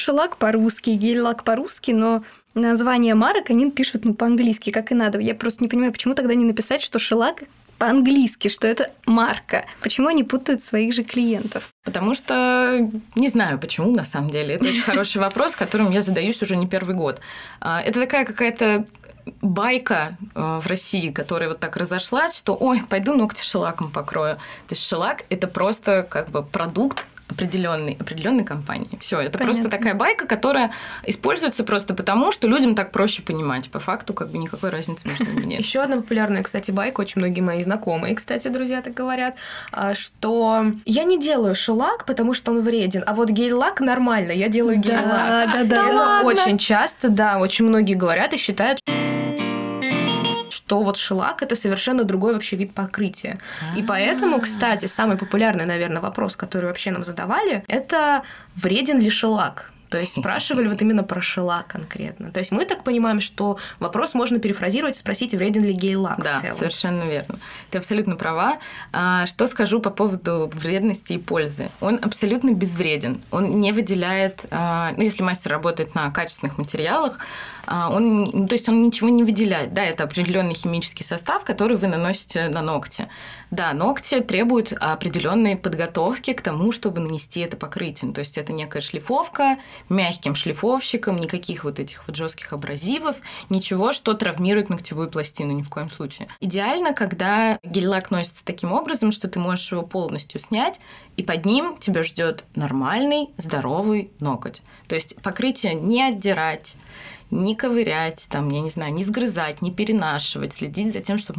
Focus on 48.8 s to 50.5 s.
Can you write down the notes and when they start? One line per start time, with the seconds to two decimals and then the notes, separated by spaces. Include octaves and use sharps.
48.88 C3 E3 A#3 D4
49.39 A#2 G3 A#3
49.82 C4
49.90 E2 C3 F3 A3 D4
50.08 A#4
50.24 A#4